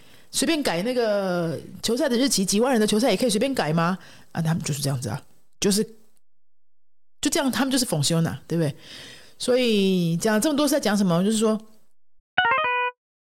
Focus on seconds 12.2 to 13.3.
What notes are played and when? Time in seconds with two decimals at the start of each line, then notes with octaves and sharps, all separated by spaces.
12.38 F#5
12.45 A#4
12.51 C5
12.58 D#5
12.64 B4